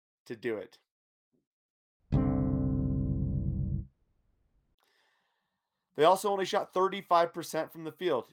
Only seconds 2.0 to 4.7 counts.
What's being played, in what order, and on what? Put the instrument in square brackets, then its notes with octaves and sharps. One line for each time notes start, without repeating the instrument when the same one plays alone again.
[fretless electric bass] F#1 C2 D3 C4